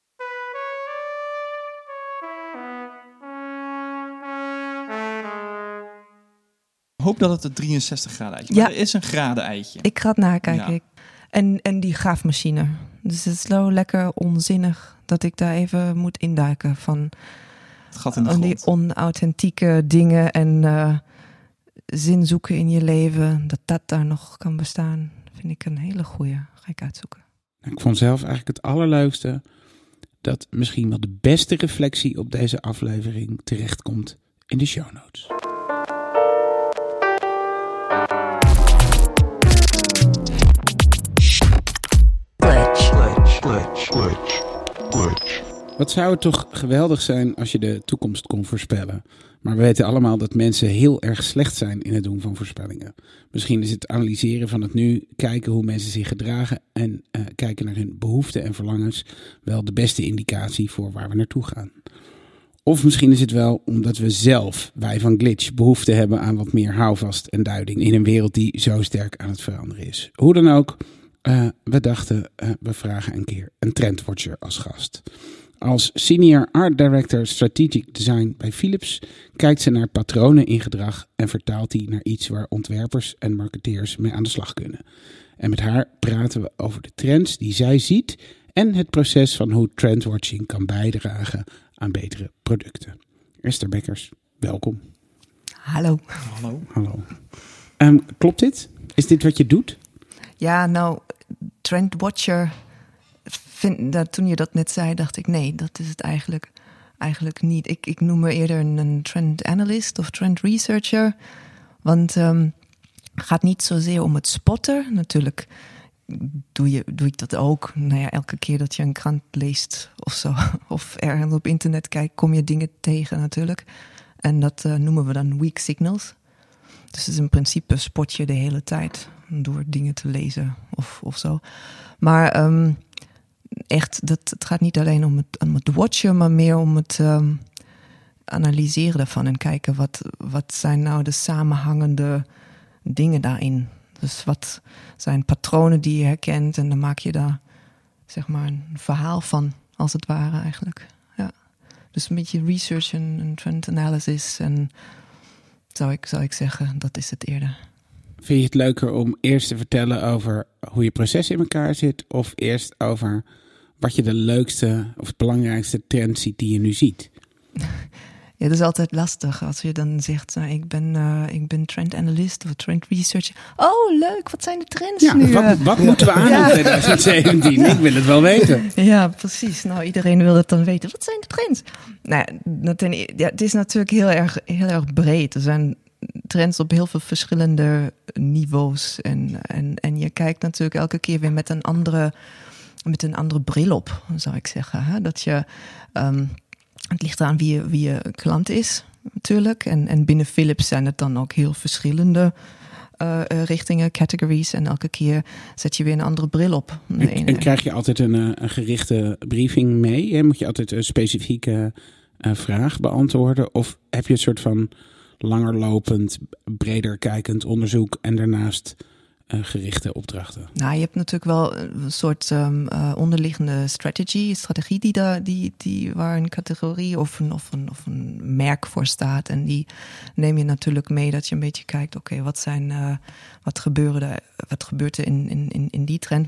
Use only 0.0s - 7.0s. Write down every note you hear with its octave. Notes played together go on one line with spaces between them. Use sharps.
B4
C#5
D5
C#5
E4
B3
C#4
C#4
A3
G#3